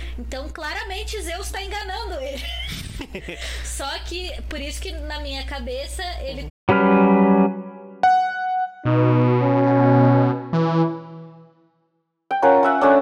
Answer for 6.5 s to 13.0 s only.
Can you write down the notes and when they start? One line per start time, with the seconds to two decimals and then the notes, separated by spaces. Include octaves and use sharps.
6.69 F#3 G3 C#4 B4 F6
8.03 F#5
8.85 B2 D#4
9.41 C#4
10.53 E3
12.31 G5
12.42 C#4 F4 A#4 F#5
12.63 F4 E5 F#5
12.81 A3 C#4 D4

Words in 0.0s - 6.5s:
Então, claramente, Zeus tá enganando ele. Só que, por isso que na minha cabeça, ele uhum.